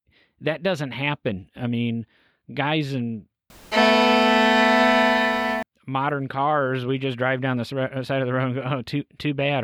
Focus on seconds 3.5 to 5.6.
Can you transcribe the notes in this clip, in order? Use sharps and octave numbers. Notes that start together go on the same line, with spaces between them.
A3 B3